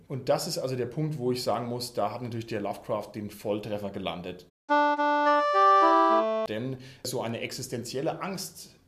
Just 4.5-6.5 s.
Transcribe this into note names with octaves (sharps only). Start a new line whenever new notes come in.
D4
D4
D5
G4
E4
A3